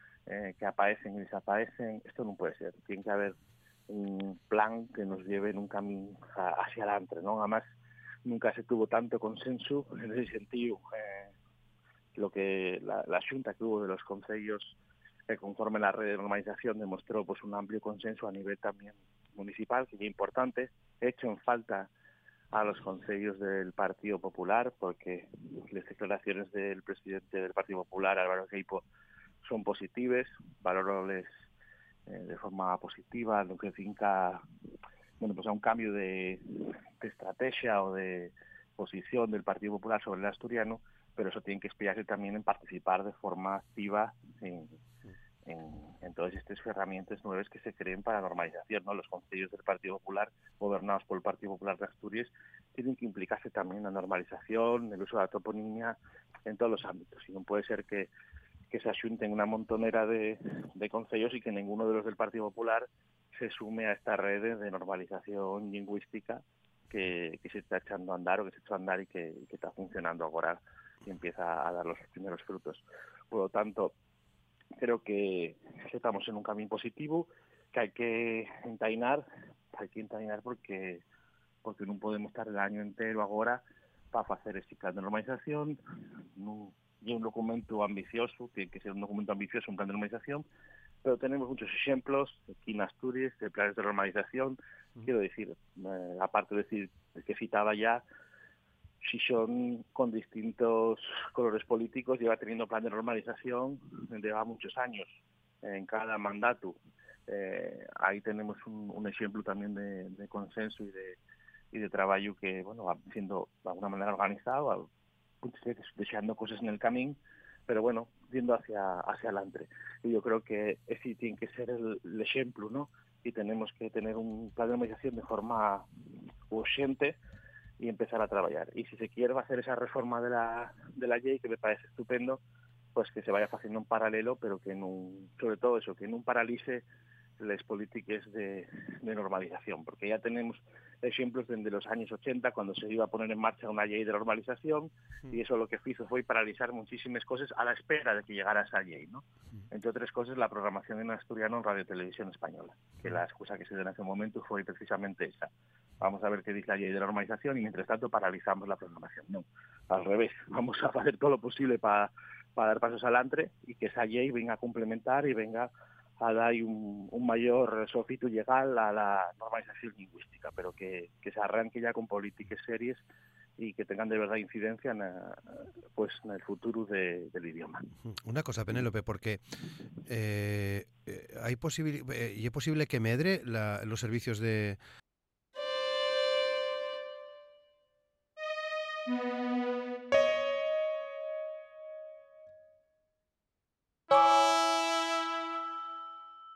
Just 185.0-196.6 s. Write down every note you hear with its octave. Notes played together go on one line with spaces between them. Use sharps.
C5 D5
D#5
B3
C#5 D#5
E4 C#5 G#5 D6 E6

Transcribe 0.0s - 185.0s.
eh, que aparecen y desaparecen. Esto no puede ser. Tiene que haber un plan que nos lleve en un camino hacia adelante, ¿no? Además, nunca se tuvo tanto consenso en ese sentido. Eh, lo que la, la Junta que hubo de los consejos que conforme la red de normalización demostró pues un amplio consenso a nivel también municipal, que es importante, hecho en falta a los consejos del Partido Popular, porque las declaraciones del presidente del Partido Popular, Álvaro Queipo, son positivas, valoroles eh, de forma positiva, lo que finca bueno, pues a un cambio de, estrategia o de posición del Partido Popular sobre el asturiano, pero eso tiene que inspirarse también en participar de forma activa en, en, todas estas herramientas nuevas que se creen para normalización. ¿no? Los consejos del Partido Popular, gobernados por el Partido Popular de Asturias, tienen que implicarse también en la normalización, el uso de la toponimia en todos los ámbitos. Y no puede ser que, que se asunten una montonera de, de consejos y que ninguno de los del Partido Popular se sume a esta red de normalización lingüística que, se está echando a andar o que se echó a andar y que, está funcionando ahora y empieza a dar los primeros frutos. Por lo tanto, creo que estamos en un camino positivo, que hay que entainar, hay que entainar porque porque non podemos estar el año entero agora para facer ese plan de normalización, non, é un documento ambicioso, tiene que ser un documento ambicioso, un plan de normalización, pero tenemos muchos ejemplos aquí en Asturias de planes de normalización, quiero decir, eh, aparte de decir el que citaba ya, si son con distintos colores políticos, lleva teniendo plan de normalización desde hace muchos años, en cada mandato. Eh, ahí tenemos un, un ejemplo también de, de, consenso y de, y de trabajo que bueno va siendo de alguna manera organizado, deseando cosas en el camino, pero bueno, yendo hacia hacia adelante. Y yo creo que ese tiene que ser el, el ejemplo, ¿no? Y tenemos que tener un plan de normalización de forma urgente y empezar a trabajar. Y si se quiere va a hacer esa reforma de la, de la ley, que me parece estupendo, pues que se vaya haciendo en paralelo, pero que no, sobre todo eso, que no paralice las políticas de, de, normalización, porque ya tenemos ejemplos desde los años 80 cuando se iba a poner en marcha una ley de normalización y eso lo que hizo fue paralizar muchísimas cosas a la espera de que llegara esa ley, ¿no? Mm. Entre otras cosas la programación en asturiano en Radio Televisión Española, que la excusa que se dio en ese momento fue precisamente esa. Vamos a ver qué dice la ley de normalización y mientras tanto paralizamos la programación. No, al revés, vamos a hacer todo lo posible para, dar pasos adelante y que esa ley venga a complementar y venga a dar un, mayor sofito legal a la normalización lingüística, pero que, que se arranque ya con políticas serias y que tengan de verdad incidencia en, pues, en el futuro de, del idioma. Una cosa, Penélope, porque eh, hay posibil eh, y es posible que medre la, los servicios de,